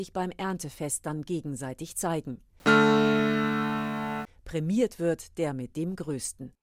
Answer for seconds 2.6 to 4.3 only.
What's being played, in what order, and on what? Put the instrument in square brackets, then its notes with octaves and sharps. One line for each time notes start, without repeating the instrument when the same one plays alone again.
[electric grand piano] D3 A3 F6